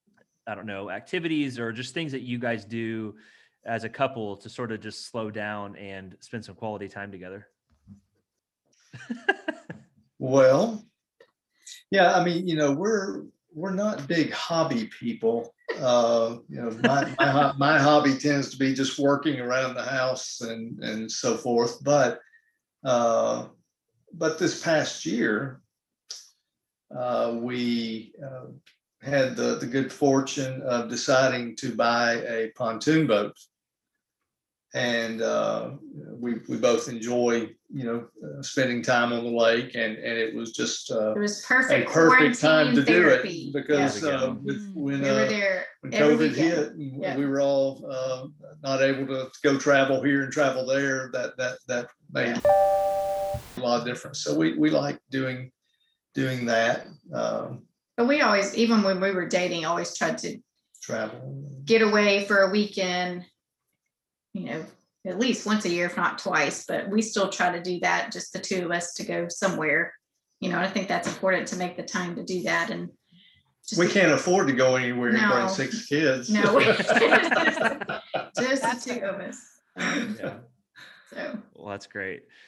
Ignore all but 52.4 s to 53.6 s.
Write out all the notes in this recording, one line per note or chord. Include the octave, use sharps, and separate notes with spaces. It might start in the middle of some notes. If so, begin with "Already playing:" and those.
D5 G5